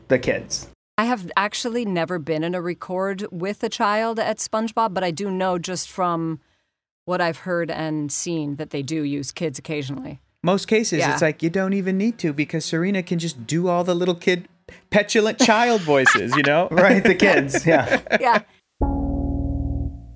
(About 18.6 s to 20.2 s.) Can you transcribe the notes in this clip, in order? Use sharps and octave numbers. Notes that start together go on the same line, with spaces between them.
D#1 A#1 C#4